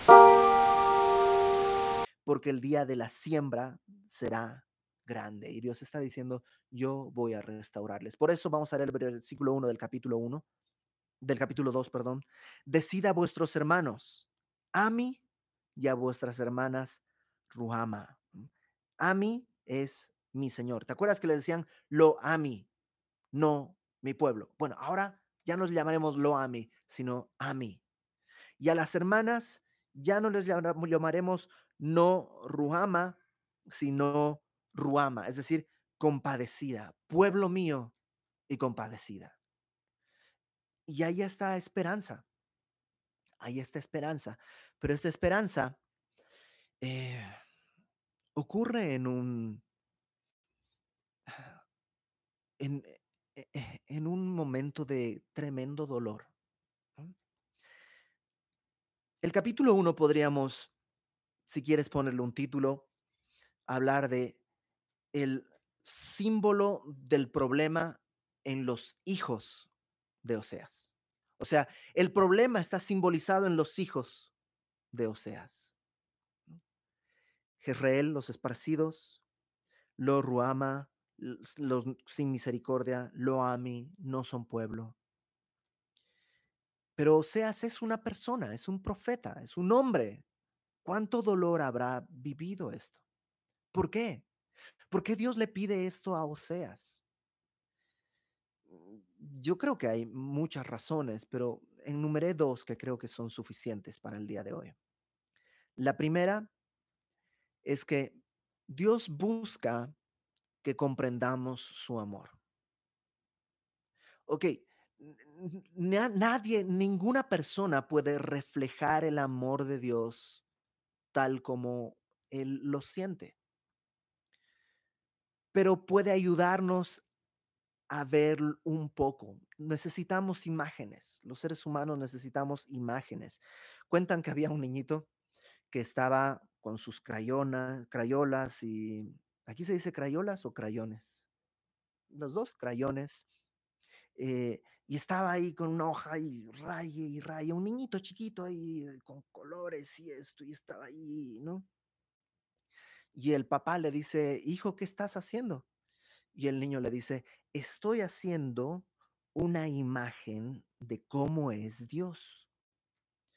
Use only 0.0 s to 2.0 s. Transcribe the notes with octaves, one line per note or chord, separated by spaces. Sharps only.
A#3 G4